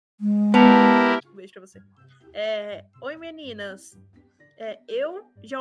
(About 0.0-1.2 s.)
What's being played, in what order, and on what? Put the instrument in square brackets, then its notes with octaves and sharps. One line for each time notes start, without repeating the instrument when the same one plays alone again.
[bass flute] G#3
[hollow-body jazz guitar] B3 [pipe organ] E4 G4 A#4 [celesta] B4 A5 F7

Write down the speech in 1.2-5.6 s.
Um beijo pra você. É, Oi, meninas. É, eu já